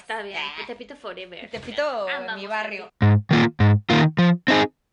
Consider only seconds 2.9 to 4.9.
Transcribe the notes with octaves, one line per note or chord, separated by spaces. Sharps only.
G#2
D#3 A#3 F4
G#2
D#3 A#3 F4
F3
C4 D#4 G#4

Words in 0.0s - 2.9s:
Está bien, ah. Tepito forever. Tepito, mi barrio.